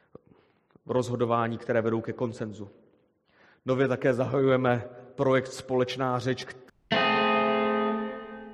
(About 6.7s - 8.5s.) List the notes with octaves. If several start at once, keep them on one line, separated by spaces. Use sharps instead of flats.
A3 C4 G#4